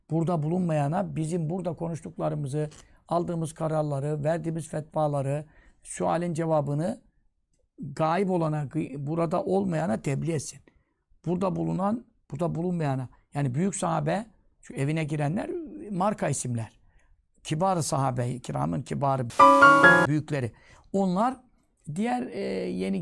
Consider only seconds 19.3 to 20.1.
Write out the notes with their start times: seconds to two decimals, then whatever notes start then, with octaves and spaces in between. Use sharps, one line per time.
19.39 C#4 B5 D6
19.61 C#6 F6
19.83 F3 F6 G#6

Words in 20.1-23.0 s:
büyükleri. Onlar diğer e, yeni